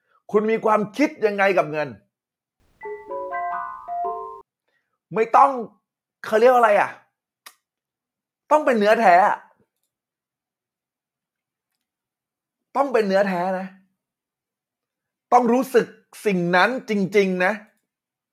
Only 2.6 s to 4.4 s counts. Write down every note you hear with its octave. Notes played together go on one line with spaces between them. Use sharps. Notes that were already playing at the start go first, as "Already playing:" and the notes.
G#4 A5 B6
D#4 F#4 C#5 B5
F5 C6 G6 B6
A5 B5 C6 D6 D#6 F#6
F5
G4 A4 A#5 C6